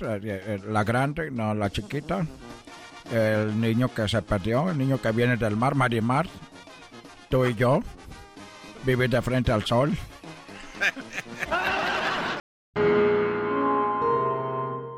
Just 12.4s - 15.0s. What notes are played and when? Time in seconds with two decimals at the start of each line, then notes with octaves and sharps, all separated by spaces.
12.76 A#1 E2 G#3 G#4
13.44 C#4 C6
14.02 C3 A#4